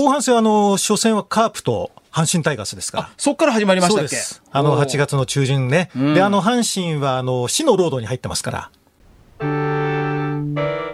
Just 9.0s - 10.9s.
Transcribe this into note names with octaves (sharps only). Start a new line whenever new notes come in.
D3 F#3 G4 A4
D#3 E3 D5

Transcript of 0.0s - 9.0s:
後半戦あの、初戦はカープと阪神タイガースですから。そっから始まりましたっけ？あの、8月の中旬ね。で、あの、阪神は、あの、死のロードに入ってますから。